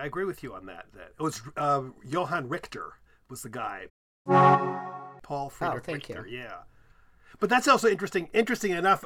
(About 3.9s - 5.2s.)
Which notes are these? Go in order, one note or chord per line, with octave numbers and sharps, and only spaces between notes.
C#3 F#3 C#4 F#4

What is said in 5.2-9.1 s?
Paul Friedrich Oh, thank you. Yeah. But that's also interesting. Interesting enough.